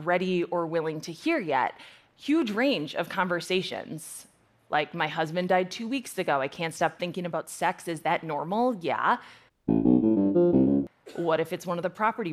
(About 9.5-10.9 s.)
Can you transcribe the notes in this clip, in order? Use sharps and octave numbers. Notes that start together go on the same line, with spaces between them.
A1
B1
A2
G2
F3
C2
C#2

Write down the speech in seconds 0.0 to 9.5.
ready or willing to hear yet. Huge range of conversations. Like, my husband died two weeks ago. I can't stop thinking about sex. Is that normal? Yeah.